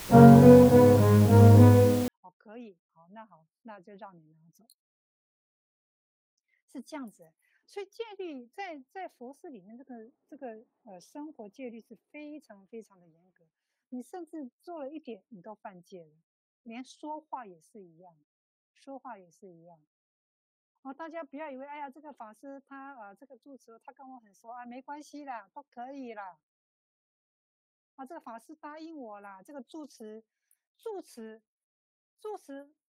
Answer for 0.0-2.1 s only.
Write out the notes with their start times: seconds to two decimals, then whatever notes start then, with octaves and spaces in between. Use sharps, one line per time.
0.11 F#2 C#3 A#3
0.42 B3
0.70 G#2 B3
0.99 G#3
1.29 G#2 A#3
1.58 B3